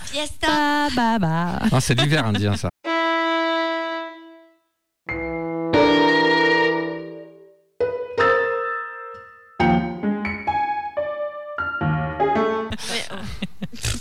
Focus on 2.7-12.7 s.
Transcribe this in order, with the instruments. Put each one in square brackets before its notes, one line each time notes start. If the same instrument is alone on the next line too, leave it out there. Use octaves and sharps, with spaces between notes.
[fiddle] E4
[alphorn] E3 [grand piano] C7
[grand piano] D4 [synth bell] G4 A4 D5 [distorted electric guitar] A#4
[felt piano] B4
A#4 C5 D#6 E6 A6
D#2 F3 G5 C#7
[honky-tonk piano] G#3
C#7
G#5
D5
F6
D#2
G#4
A3